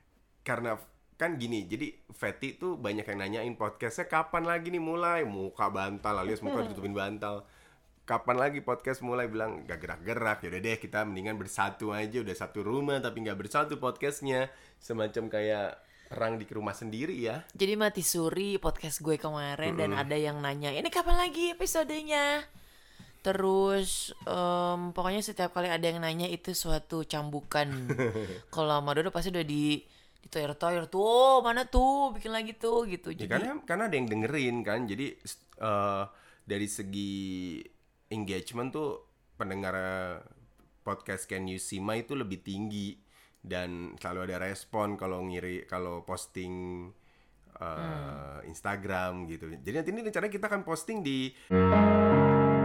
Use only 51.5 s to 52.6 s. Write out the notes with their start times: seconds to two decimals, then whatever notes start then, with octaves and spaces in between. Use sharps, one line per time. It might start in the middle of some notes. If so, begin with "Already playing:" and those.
Already playing: F#2
51.72 G#3
52.12 C#3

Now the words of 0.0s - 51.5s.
Karena kan gini jadi Feti tuh banyak yang nanyain podcastnya kapan lagi nih mulai? Muka bantal alias muka ditutupin bantal kapan lagi podcast mulai bilang gak gerak-gerak yaudah deh kita mendingan bersatu aja udah satu rumah tapi nggak bersatu podcastnya semacam kayak perang di rumah sendiri ya Jadi mati suri podcast gue kemarin dan ada yang nanya ini kapan lagi episodenya. Terus em, pokoknya setiap kali ada yang nanya itu suatu cambukan. Kalau sama Dodo pasti udah di di toyer toyer tuh "Oh, mana tuh bikin lagi tuh gitu. Ya, Jadi karena karena ada yang dengerin kan. Jadi eh, dari segi engagement tuh pendengar podcast Can You See My itu lebih tinggi dan selalu ada respon kalau ngiri kalau posting eh, Instagram gitu. Jadi nanti ini rencananya kita akan posting di